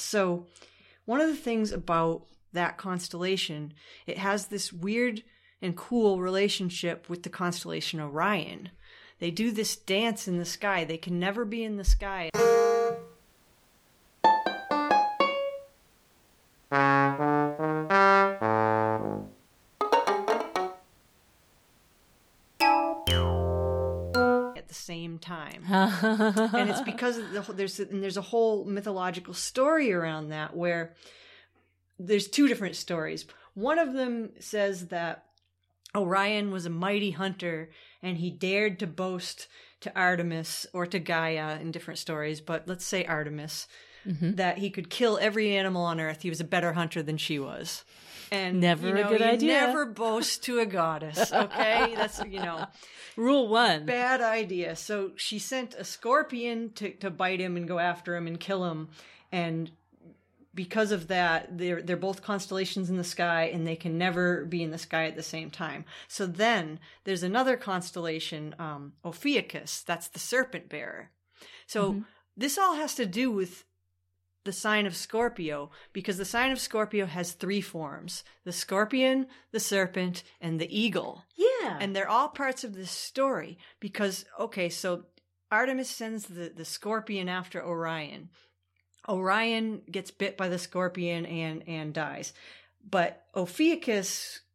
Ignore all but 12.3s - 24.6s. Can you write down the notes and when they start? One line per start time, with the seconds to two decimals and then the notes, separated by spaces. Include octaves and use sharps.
12.34 G#3 A#3
14.24 A5
14.46 G5
14.71 D4
14.91 G#5
15.20 C#5
16.72 C#3
17.19 D3
17.59 D#3
17.90 G3
18.42 A2
18.99 G#1
19.81 G#4
19.92 B4 C#5 A#5
20.07 G3 G#3
20.28 A3 A#3 D#4
20.40 E4
20.56 F#3
22.60 D4 E4 G#5 A5 E7
23.07 F2 C3 F#7 G7
24.15 B3 B4 F6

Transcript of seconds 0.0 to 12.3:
So one of the things about that constellation, it has this weird and cool relationship with the constellation Orion. They do this dance in the sky. They can never be in the sky